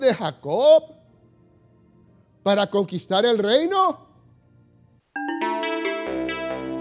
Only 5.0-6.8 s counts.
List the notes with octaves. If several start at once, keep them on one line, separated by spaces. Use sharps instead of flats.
D4
E4
A3 F4
E4
E4 G4
C2
E4
C2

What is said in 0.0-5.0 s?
de Jacob para conquistar el reino?